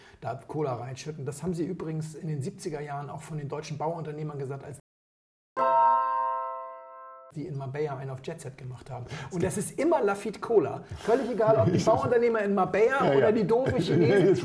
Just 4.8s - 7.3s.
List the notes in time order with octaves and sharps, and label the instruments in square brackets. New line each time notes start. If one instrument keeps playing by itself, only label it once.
[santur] C5 E5 A#5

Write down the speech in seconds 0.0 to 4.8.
da Cola reinschütten. Das haben sie übrigens in den 70er Jahren auch von den deutschen Bauunternehmern gesagt, als